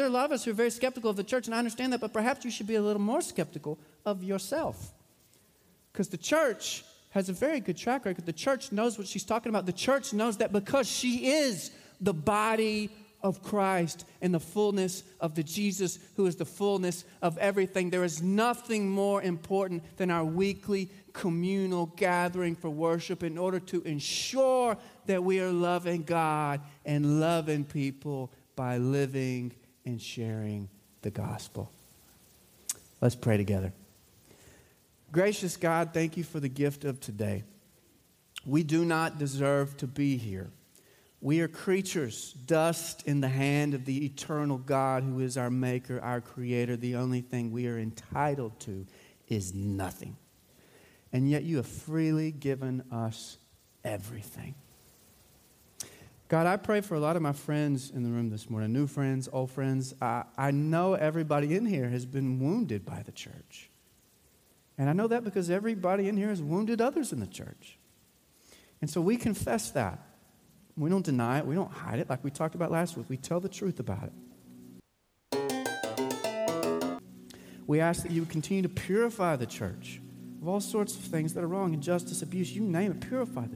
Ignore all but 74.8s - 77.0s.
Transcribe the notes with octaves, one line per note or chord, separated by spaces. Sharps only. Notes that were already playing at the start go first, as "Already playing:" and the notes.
C#3
C4
G5
A2
C3
A4
A3
E3
E2
F2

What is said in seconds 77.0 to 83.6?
We ask that you continue to purify the church of all sorts of things that are wrong, injustice, abuse, you name it, purify the